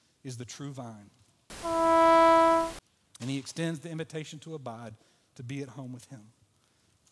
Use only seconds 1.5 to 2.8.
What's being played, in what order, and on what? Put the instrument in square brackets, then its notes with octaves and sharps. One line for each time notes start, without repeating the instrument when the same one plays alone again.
[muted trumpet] E4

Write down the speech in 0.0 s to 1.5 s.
is the true vine,